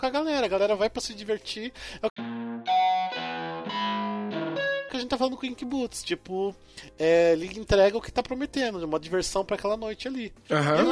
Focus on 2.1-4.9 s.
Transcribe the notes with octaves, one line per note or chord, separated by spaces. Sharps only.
A#2
C#5 F#5
E2 B4
G#2 B5
D#3 E4
C#5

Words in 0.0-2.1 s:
com a galera. A galera vai pra se divertir. É o